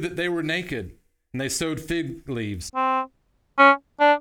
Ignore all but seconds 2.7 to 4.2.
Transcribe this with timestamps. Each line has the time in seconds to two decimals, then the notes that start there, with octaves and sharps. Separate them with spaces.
2.75 C4
3.58 C#4
4.00 D4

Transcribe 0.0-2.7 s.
that they were naked, and they sewed fig leaves